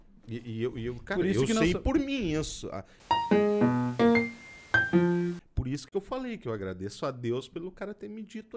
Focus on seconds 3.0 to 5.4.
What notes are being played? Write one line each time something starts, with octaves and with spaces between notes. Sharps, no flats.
A#5
G#3
B2
A#3
C7
G6
F3